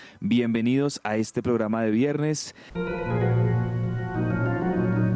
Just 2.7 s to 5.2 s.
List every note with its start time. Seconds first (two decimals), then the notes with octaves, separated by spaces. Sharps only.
2.75 F3 A#4
2.87 B4
2.91 F3
2.99 B4
3.06 A#2 G#4
3.21 F3 F#4
3.37 F3
3.53 A#2
3.68 A#2
3.84 F3
3.99 F3
4.15 A#2 D#4
4.30 F3 C#4
4.46 F3 F4
4.61 F#3 F#4
4.73 A#2 D#4
4.85 C#4
4.93 F#3 D#4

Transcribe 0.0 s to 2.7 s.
Bienvenidos a este programa de viernes.